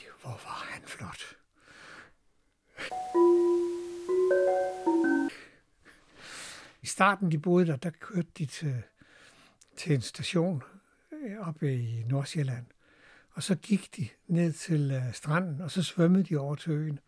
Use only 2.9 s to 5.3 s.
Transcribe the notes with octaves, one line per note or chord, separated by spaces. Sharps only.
F#5
F4
F#4
C#5
F#5
E4
C#4